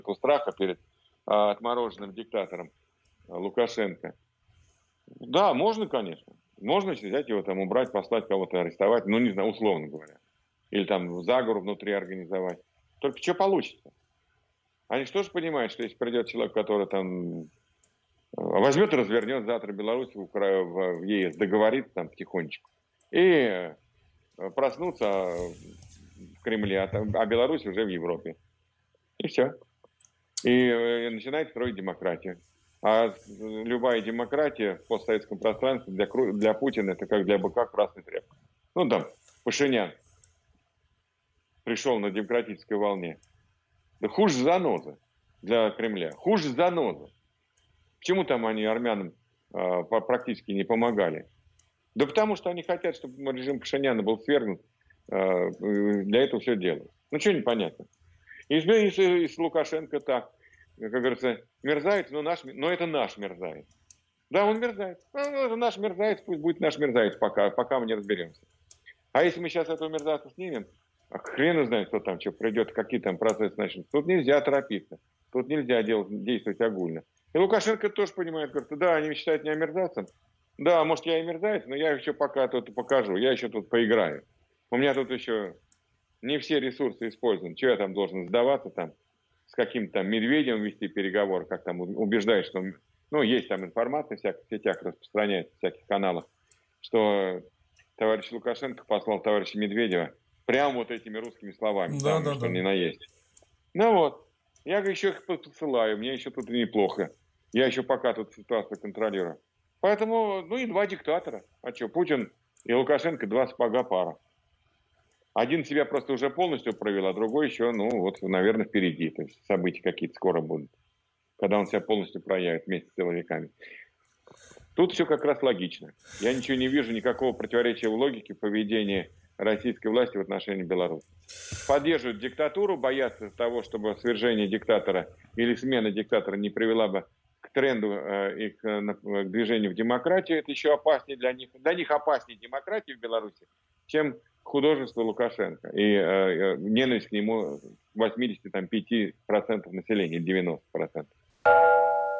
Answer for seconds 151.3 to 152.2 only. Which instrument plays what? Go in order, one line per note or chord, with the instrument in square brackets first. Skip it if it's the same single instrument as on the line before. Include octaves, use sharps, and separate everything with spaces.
[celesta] B4 D5 E5 G#5 F6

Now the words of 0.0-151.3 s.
этого страха перед а, отмороженным диктатором. Лукашенко. Да, можно, конечно. Можно взять его там, убрать, послать кого-то арестовать, ну, не знаю, условно говоря. Или там заговор внутри организовать. Только что получится? Они что же понимают, что если придет человек, который там э, возьмет и развернет завтра Беларусь в, в, в ЕС, договорится там потихонечку, и э, проснуться в Кремле, а, там, а Беларусь уже в Европе. И все. И, и э, начинает строить демократию. А любая демократия в постсоветском пространстве для, для Путина это как для быка красный тряпка. Ну там, Пашинян пришел на демократической волне. Да хуже заноза для Кремля. Хуже заноза. Почему там они армянам э, практически не помогали? Да потому что они хотят, чтобы режим Пашиняна был свергнут. Э, для этого все делают. Ну, что непонятно. И, и, и, с Лукашенко так как говорится, мерзавец, но, наш, но это наш мерзавец. Да, он мерзавец. Ну, это наш мерзавец, пусть будет наш мерзавец, пока, пока мы не разберемся. А если мы сейчас этого мерзавца снимем, а хрен знает, кто там, что придет, какие там процессы начнут. Тут нельзя торопиться. Тут нельзя делать, действовать огульно. И Лукашенко тоже понимает, говорит, да, они считают меня мерзавцем. Да, может, я и мерзавец, но я еще пока тут покажу, я еще тут поиграю. У меня тут еще не все ресурсы использованы. Что я там должен сдаваться там? С каким-то там Медведем вести переговор, как там убеждает, что... Ну, есть там информация в всяких сетях, распространяется в всяких каналах, что товарищ Лукашенко послал товарища Медведева Прям вот этими русскими словами. Да, да, что да. не наесть. Ну вот. Я еще их посылаю, мне еще тут неплохо. Я еще пока тут ситуацию контролирую. Поэтому, ну и два диктатора. А что, Путин и Лукашенко два сапога пара. Один себя просто уже полностью провел, а другой еще, ну, вот, наверное, впереди. То есть события какие-то скоро будут, когда он себя полностью проявит вместе с силовиками. Тут все как раз логично. Я ничего не вижу, никакого противоречия в логике поведения российской власти в отношении Беларуси. Поддерживают диктатуру, боятся того, чтобы свержение диктатора или смена диктатора не привела бы к тренду э, и к, э, к движению в демократию. Это еще опаснее для них. Для них опаснее демократия в Беларуси, чем художество Лукашенко и э, э ненависть к нему 85% населения, 90%.